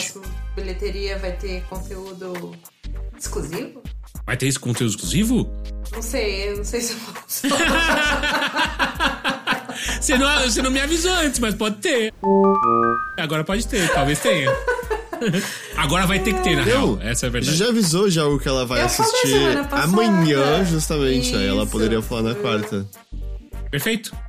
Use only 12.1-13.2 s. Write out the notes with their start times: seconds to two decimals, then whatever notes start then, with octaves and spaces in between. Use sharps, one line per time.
12.24 G3 A5
12.44 D6
12.55 D6
12.63 A#2 D#6
12.83 G6